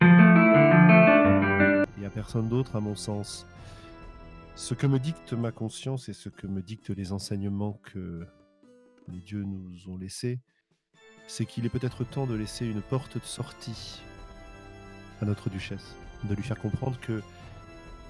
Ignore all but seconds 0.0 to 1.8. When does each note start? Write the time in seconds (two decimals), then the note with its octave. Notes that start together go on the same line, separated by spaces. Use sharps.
0.01 F3
0.19 A3
0.36 E4
0.54 D3
0.71 F3
0.89 A3
1.07 D4
1.25 G2
1.42 G3
1.60 D4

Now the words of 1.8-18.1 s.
et à personne d'autre, à mon sens. Ce que me dicte ma conscience et ce que me dictent les enseignements que les dieux nous ont laissés, c'est qu'il est peut-être temps de laisser une porte de sortie à notre duchesse, de lui faire comprendre que